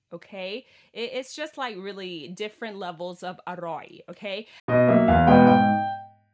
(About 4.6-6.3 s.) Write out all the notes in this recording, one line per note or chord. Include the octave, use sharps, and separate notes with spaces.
B2 D#5
F#3 A#3 E5
E2 F5
B2 G#3 B3 G5
G#2 G5